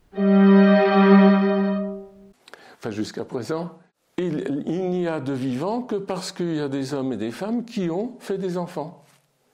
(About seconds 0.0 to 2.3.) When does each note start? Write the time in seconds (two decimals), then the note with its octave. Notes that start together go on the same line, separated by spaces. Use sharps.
0.16 G3 D#5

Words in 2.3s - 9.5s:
enfin jusqu'à présent, il, n'y a de vivants que parce qu'il y a des hommes et des femmes qui ont fait des enfants.